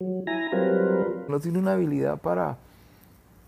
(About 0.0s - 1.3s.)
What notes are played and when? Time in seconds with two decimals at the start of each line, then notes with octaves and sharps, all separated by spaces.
0.01 F#3
0.27 E4 G#5 A#5 A#6
0.52 F#3 G3 C4 F4 A#4 B4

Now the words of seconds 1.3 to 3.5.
no tiene una habilidad para,